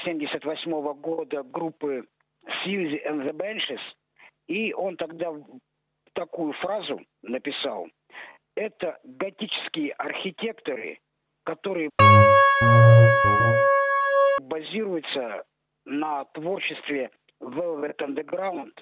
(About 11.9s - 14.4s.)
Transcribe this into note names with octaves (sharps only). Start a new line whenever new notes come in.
G#2 C#5
A#2
G#2
A#2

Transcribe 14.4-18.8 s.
базируются на творчестве Velvet Underground